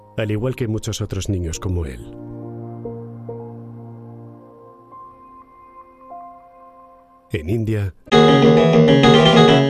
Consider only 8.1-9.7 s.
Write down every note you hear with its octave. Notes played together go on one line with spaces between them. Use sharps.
D#2 F#4 G#4
C#3
D#2
E3
D#2
C#3
D#2 F#4 G#4
F4 G4
E3
F4 G4
D#2 F#4 G#4
C#3 E4 F#4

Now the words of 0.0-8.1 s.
al igual que muchos otros niños como él. En India,